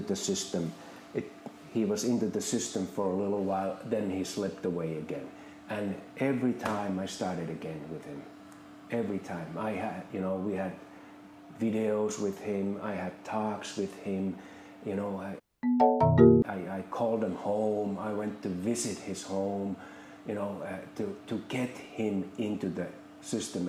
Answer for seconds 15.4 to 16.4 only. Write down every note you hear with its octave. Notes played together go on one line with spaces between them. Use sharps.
B3
A4 C#5 D#5 F#5 A5
F#2 B2 D#3 E5 A#5
A#3 F4 G4 A#4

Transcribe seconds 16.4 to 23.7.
I, I called him home i went to visit his home you know uh, to, to get him into the system